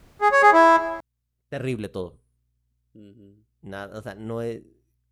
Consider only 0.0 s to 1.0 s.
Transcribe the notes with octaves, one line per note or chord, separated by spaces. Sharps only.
G#4
C#5
G#4
E4